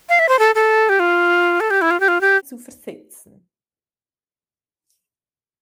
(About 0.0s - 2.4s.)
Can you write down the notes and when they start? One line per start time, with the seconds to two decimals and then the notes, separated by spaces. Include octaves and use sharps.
0.09 F5
0.19 E5
0.29 C5
0.39 A4
0.55 A4
0.89 G4
1.00 F4
1.60 A4
1.70 G4
1.81 E4
1.91 F4
2.00 G4
2.08 F4
2.21 G4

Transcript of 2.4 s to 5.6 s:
zu versetzen.